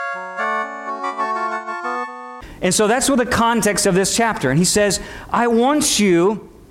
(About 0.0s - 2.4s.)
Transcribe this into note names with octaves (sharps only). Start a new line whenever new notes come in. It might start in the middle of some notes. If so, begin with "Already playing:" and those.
Already playing: C#5 F5
F#3
A3 D5 F#5
C#4
F#4
B5 D6
A3
A5 C#6
F4 A5 C#6
F#5 A5
F4
A5 C#6
B3 A5 C#6
B3